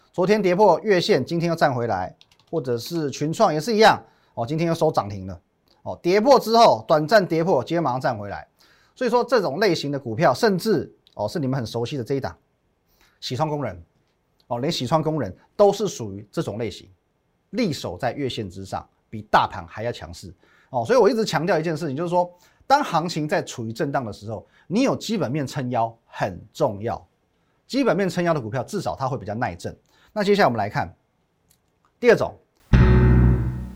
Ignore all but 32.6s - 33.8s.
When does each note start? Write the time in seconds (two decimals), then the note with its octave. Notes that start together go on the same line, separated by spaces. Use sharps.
32.73 B1 A2 F#3